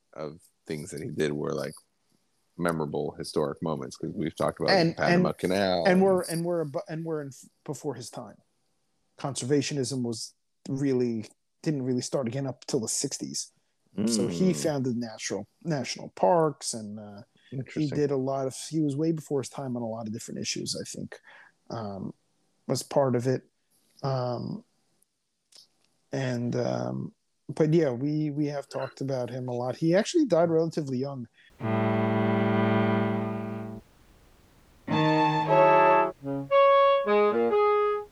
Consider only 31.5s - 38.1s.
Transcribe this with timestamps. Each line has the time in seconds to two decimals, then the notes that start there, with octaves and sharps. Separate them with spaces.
31.62 A2 G3
34.90 D#3 A5
35.49 F#3 E4 G#4 C#5 A5
36.23 C#3
36.50 C#5
37.06 G#3
37.32 A#2
37.50 G#4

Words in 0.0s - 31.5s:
of things that he did were like memorable historic moments because we've talked about And- the Panama and- Canal and we're and we're and we're in before his time. Conservationism was really didn't really start again up till the 60s. So he Mm, founded natural national parks and uh, he did a lot of he was way before his time on a lot of different issues i think um, was part of it. Um, and um, but yeah we we have talked about him a lot. He actually died relatively young